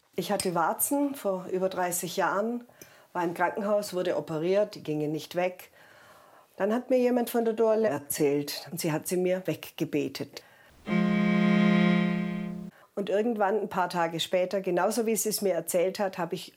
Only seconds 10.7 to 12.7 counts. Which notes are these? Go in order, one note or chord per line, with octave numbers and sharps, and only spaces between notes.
F3 G#3